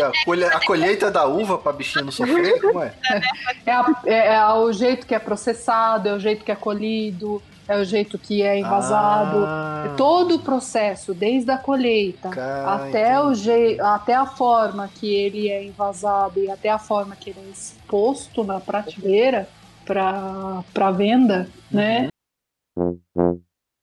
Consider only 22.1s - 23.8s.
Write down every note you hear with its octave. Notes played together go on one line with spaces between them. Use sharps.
F2
F2